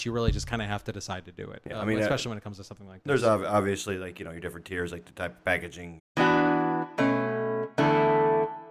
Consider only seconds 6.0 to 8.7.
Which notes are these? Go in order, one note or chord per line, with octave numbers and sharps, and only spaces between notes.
E3 B3 D4 F#4
B2 A3 C#4
E2 D3 A3 E4